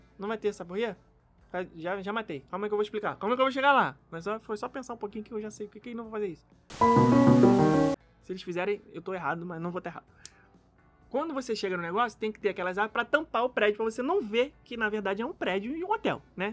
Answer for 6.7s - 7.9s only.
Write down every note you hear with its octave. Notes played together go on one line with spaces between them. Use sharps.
A#3 B5
B2
C#4
B2
G3
D#3
C#4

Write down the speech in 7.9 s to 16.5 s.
Se eles fizerem, eu tô errado, mas não vou estar errado. Quando você chega no negócio, tem que ter aquelas árvores pra tampar o prédio, pra você não ver que na verdade é um prédio e um hotel, né?